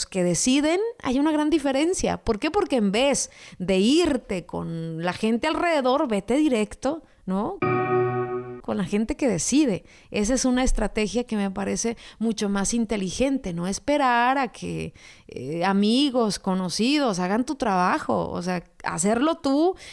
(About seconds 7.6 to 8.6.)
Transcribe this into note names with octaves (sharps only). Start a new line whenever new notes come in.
B2 F#4 D#6 D7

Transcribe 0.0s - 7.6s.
que deciden, hay una gran diferencia. ¿Por qué? Porque en vez de irte con la gente alrededor, vete directo ¿no?